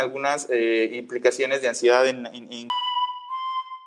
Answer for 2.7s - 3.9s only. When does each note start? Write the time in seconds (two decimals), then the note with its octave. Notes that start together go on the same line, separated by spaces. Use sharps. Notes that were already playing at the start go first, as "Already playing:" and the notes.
Already playing: B5
3.30 C6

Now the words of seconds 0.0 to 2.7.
algunas eh, implicaciones de ansiedad en,